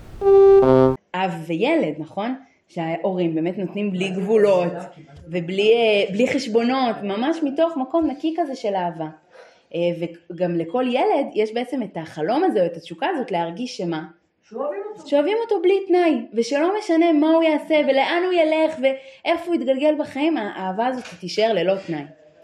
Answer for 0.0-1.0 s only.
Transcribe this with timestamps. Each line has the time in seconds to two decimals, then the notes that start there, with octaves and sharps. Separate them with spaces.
0.22 G4
0.62 C3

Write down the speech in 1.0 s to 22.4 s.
אב וילד, נכון? שההורים באמת נותנים בלי גבולות ובלי אה, חשבונות, ממש מתוך מקום נקי כזה של אהבה. אה, וגם לכל ילד יש בעצם את החלום הזה או את התשוקה הזאת להרגיש שמה? שאוהבים אותו. שאוהבים אותו בלי תנאי, ושלא משנה מה הוא יעשה ולאן הוא ילך ואיפה הוא יתגלגל בחיים, האהבה הזאת תישאר ללא תנאי.